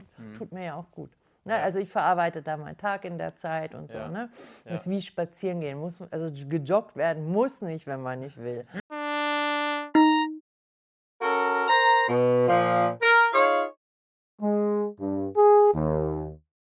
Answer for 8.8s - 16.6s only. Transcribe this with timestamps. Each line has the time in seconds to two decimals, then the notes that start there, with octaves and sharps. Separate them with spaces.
8.93 D4
9.95 D#4 A#5
11.22 C#4 F#4 A4 A#4
11.68 A#4 C5 A#5
12.09 B2
12.48 A#2 F3
13.02 A#4
13.33 D#4 F4 G#4 C#5 F5
14.42 G#3
15.01 G2
15.36 G#4
15.74 D#2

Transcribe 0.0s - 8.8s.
Mhm. tut mir ja auch gut. Ne, also ich verarbeite da meinen Tag in der Zeit und so. Ja. Ne? Das Ja. ist wie spazieren gehen. Muss, also gejoggt werden muss nicht, wenn man nicht will.